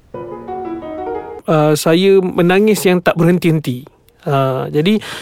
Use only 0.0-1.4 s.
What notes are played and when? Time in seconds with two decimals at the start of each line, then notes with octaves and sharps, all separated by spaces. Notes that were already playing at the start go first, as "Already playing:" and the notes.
0.14 A#2 B4
0.31 G#4
0.48 F#4
0.65 E4
0.82 D#4
0.98 F#4
1.06 A#4
1.15 G#4